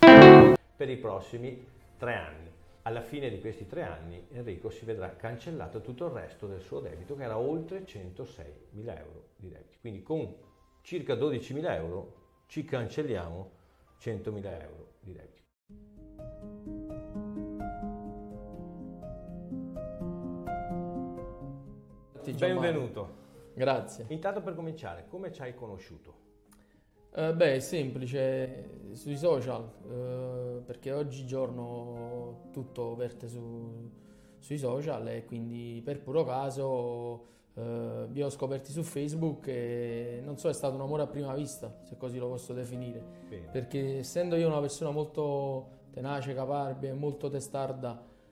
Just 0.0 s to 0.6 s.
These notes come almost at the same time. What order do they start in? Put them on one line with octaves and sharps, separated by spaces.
E4 C4 A3 D3 F#4